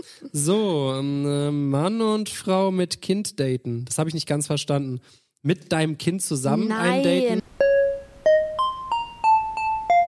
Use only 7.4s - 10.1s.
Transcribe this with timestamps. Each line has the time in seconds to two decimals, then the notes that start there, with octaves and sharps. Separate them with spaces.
7.61 C#5
8.26 D#5
8.59 C6
8.92 A#5
9.24 A5
9.57 A5
9.90 F5